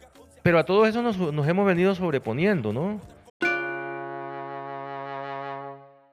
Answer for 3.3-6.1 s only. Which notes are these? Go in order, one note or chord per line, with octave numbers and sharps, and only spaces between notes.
C#3 F4 D5 F#6 D7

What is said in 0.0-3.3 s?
Pero a todo eso nos, hemos venido sobreponiendo, ¿no?